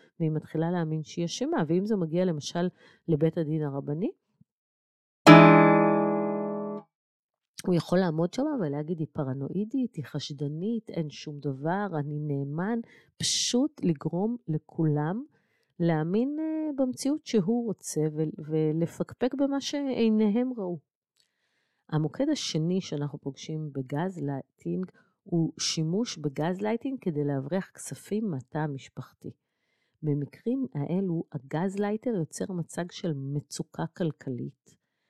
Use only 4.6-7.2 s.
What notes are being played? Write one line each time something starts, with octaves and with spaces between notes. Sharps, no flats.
E3 G#3 D4 D#4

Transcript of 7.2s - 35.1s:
הוא יכול לעמוד שם ולהגיד, היא פרנואידית, היא חשדנית, אין שום דבר, אני נאמן, פשוט לגרום לכולם להאמין אה, במציאות שהוא רוצה ולפקפק במה שעיניהם ראו. המוקד השני שאנחנו פוגשים בגז לייטינג הוא שימוש בגז לייטינג כדי להבריח כספים מהתא המשפחתי. במקרים האלו הגז לייטר יוצר מצג של מצוקה כלכלית.